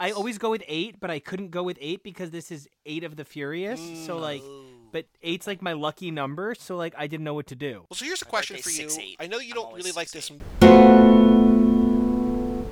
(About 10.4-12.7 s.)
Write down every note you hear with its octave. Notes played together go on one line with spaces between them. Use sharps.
A3 B3 F4 F#4 C5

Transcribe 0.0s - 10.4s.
I always go with eight, but I couldn't go with eight because this is eight of the Furious. So like, oh. But eight's like my lucky number. So like, I didn't know what to do. Well, so here's a question for birthday's you. 6'8". I know you I'm don't always really like this 6'8".